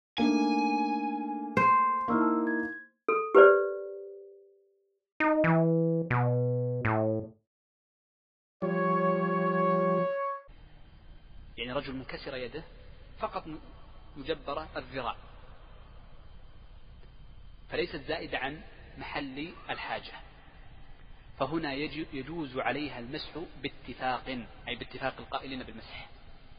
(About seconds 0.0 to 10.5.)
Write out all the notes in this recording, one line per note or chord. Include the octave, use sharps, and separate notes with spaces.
A3 A#3 D4 D#4 A4 G#5
C5
A#3 D#4 E4 C#6 E6 F6
A5 E6
G#6
A4
G4 B4 C5 D5
D#4
E3
B2
A2
F3 G3 C#5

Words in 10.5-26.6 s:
يعني رجل منكسر يده فقط مجبرة الذراع. فليست زائدة عن محل الحاجة. فهنا يجوز عليها المسح باتفاق أي باتفاق القائلين بالمسح.